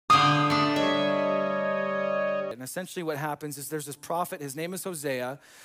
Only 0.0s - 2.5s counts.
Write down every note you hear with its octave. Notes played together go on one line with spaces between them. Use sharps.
D3 G4 F5 D#6
A3 D4
G3 C#5 D#5 E5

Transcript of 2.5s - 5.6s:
And essentially, what happens is there's this prophet. His name is Hosea,